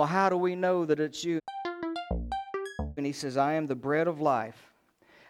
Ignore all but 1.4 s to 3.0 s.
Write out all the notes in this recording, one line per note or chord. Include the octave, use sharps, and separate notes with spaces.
G5
F4
E4
F5
A#1
G5
G4
G#6
D2